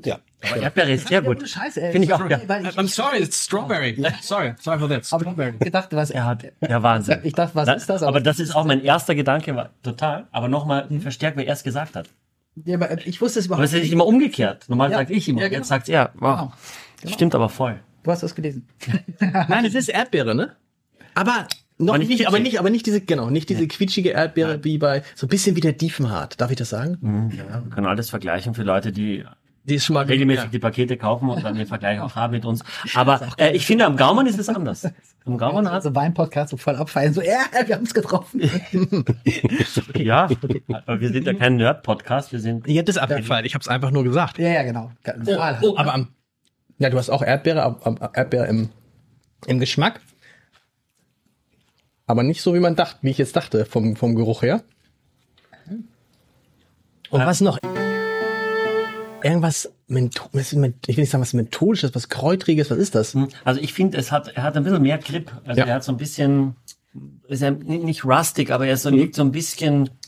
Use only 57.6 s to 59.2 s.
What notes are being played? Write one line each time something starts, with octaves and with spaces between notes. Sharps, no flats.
F#3
G3 A4
A3
A3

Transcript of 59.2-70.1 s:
Irgendwas, ich will nicht sagen, was Mentholisches, was Kräutriges, was ist das? Also ich finde, es hat, er hat ein bisschen mehr Grip. Also Ja. er hat so ein bisschen, ist ja nicht rustic, aber er ist so, wirkt so ein bisschen,